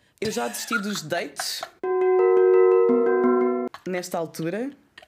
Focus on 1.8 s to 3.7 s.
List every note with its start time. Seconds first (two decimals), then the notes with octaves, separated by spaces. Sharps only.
1.84 F#4
2.01 F#4
2.19 A#4
2.37 F#4
2.54 A#4
2.72 A#4
2.89 B3
3.06 F#4
3.24 B3
3.41 B3